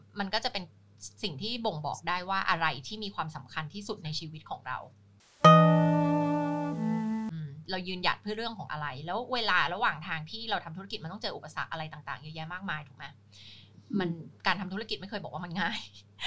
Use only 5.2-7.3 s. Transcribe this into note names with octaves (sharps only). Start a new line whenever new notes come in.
E3 D4 D#5
A3